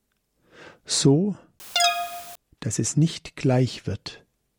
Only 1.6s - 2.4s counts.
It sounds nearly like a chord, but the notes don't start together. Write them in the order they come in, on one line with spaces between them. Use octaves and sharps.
F5 G#6 D#6